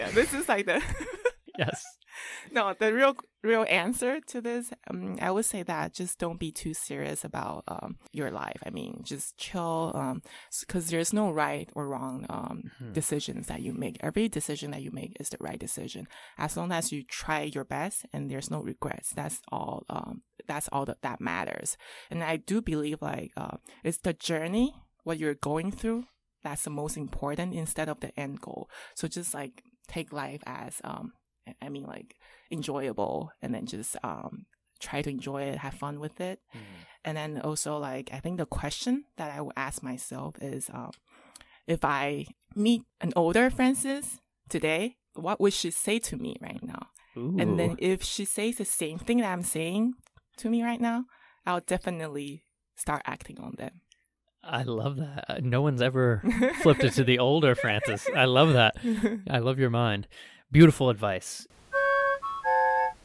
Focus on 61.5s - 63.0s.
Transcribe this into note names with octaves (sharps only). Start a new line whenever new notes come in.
C#5 C#6 G6
C#6 E6
C5 F#5 A5 G#6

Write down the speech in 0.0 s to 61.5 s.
yeah, yeah, This is like the Yes. no, the real real answer to this. Um, I would say that just don't be too serious about um your life. I mean, just chill. Um, because there's no right or wrong um Mhm. decisions that you make. Every decision that you make is the right decision as long as you try your best and there's no regrets. That's all. Um, that's all that that matters. And I do believe like uh, it's the journey, what you're going through. That's the most important instead of the end goal. So just like take life as um I mean, like enjoyable, and then just um try to enjoy it, have fun with it, and then also like I think the question that I would ask myself is, um, if I meet an older Francis today, what would she say to me right now? And then if she says the same thing that I'm saying to me right now, I'll definitely start acting on them. I love that. Uh, No one's ever flipped it to the older Francis. I love that. I love your mind. Beautiful advice.